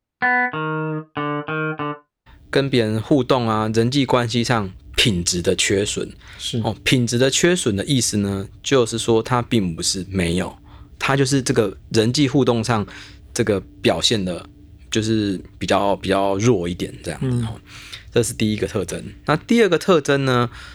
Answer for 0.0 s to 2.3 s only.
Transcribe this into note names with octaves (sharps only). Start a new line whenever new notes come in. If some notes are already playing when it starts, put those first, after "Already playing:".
B3
D#3
D3
D#3
D3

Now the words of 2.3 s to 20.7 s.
跟别人互动啊，人际关系上品质的缺损，是。哦，品质的缺损的意思呢，就是说它并不是没有。他就是这个人际互动上，这个表现的，就是比较比较弱一点这样子哈，这是第一个特征。那第二个特征呢，